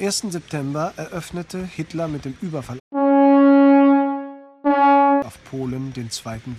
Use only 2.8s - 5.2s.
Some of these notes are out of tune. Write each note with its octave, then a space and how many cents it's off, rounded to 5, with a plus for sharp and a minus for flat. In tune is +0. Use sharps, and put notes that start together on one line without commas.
C#4 +5
C#4 +20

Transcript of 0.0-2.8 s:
1. September eröffnete Hitler mit dem Überfall